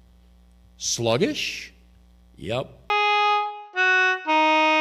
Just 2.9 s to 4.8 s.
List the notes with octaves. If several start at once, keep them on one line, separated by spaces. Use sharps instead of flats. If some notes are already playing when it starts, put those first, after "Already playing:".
Already playing: G#4
F#4
D#4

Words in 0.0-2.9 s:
Sluggish? Yep,